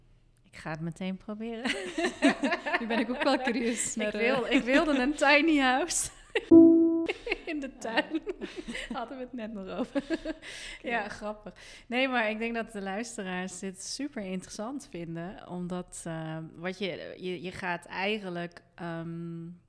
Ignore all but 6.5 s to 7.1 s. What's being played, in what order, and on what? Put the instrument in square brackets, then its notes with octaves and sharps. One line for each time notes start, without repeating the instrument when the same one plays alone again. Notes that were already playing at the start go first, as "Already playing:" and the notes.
[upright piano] E4